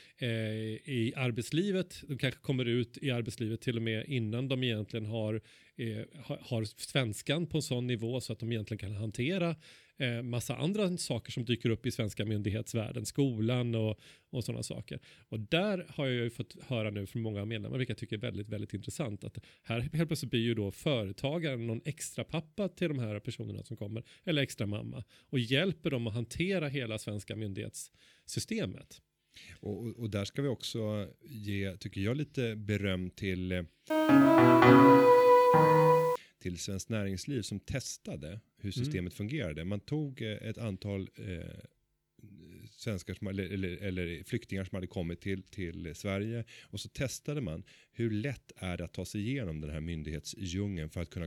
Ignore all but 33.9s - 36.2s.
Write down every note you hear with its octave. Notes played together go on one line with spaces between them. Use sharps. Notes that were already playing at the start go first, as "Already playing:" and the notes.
Already playing: D#4
C#3
E4
B2
B2
C#3 B4
D#3 B4